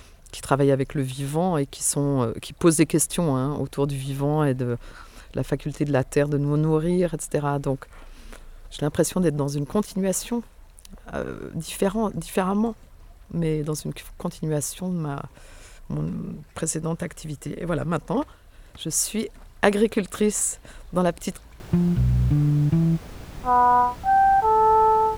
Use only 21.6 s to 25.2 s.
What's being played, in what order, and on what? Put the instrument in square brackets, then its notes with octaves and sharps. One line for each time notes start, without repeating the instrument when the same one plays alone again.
[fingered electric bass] F3
B1
D3
E3
[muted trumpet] B3
G5
A4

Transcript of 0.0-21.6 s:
qui travaillent avec le vivant et qui euh, posent des questions hein, autour du vivant et de la faculté de la terre de nous nourrir, etc. Donc j'ai l'impression d'être dans une continuation euh, différemment, mais dans une continuation de ma précédente activité. Et voilà, maintenant, je suis agricultrice dans la petite